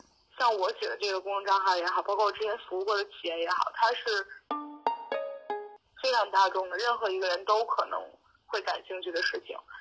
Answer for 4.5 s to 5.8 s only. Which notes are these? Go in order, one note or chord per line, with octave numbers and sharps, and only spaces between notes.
D4
A#5
C#5 D#5
G#4